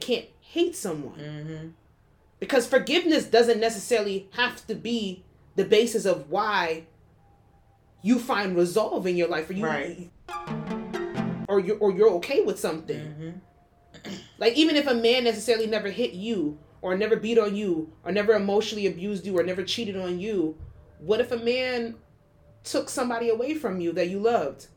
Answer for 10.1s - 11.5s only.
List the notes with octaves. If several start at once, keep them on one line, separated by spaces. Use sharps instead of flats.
F4 G#5 D6
D#3 A3
F#3 A3
F4 G4 E5 A#5 G6 A#6
C3 E3 F3 G3 A3